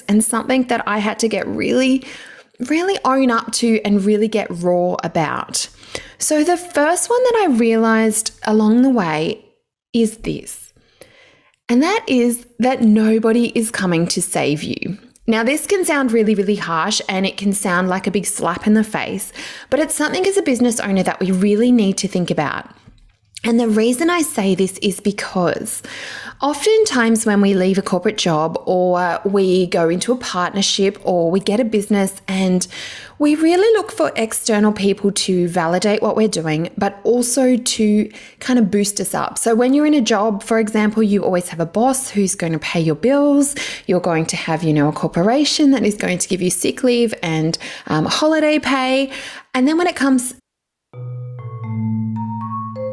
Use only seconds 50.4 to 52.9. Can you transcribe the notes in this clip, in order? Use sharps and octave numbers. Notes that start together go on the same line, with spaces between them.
B2
A2
A3
A#5
C#6
C5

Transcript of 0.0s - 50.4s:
and something that I had to get really, really own up to and really get raw about. So, the first one that I realized along the way is this and that is that nobody is coming to save you. Now, this can sound really, really harsh and it can sound like a big slap in the face, but it's something as a business owner that we really need to think about. And the reason I say this is because oftentimes when we leave a corporate job or we go into a partnership or we get a business and we really look for external people to validate what we're doing, but also to kind of boost us up. So when you're in a job, for example, you always have a boss who's going to pay your bills. You're going to have, you know, a corporation that is going to give you sick leave and um, holiday pay. And then when it comes